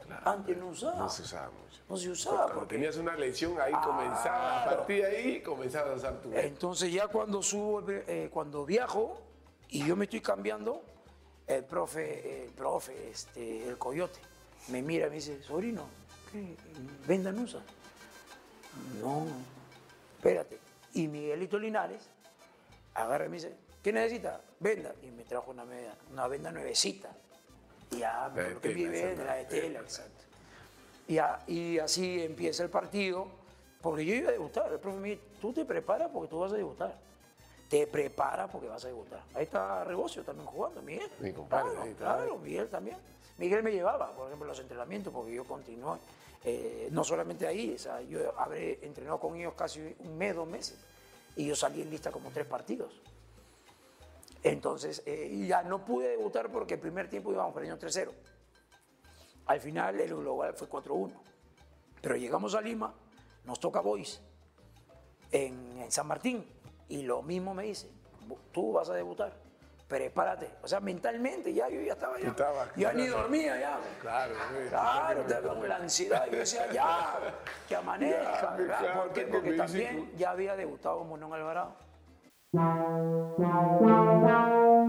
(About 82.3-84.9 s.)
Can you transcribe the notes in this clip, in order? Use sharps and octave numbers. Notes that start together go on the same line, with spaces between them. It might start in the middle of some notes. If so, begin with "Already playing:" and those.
E3
F3
A3
A#3